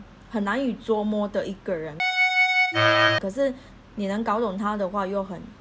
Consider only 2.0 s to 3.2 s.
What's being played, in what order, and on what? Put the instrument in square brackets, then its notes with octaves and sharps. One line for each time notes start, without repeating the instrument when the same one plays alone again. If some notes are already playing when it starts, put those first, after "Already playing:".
Already playing: [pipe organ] F#5
A2 D#5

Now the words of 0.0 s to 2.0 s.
很难以捉摸的一个人。